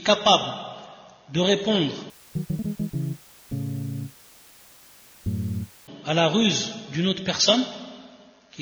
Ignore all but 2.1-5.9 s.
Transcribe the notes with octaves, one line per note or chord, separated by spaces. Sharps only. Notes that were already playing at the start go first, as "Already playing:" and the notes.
D#3 F#3
D#3 F#3
A3
E3 G#3
E3 G#3
C#3 E3
A2 C#3
F#2 A2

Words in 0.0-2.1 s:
est capable de répondre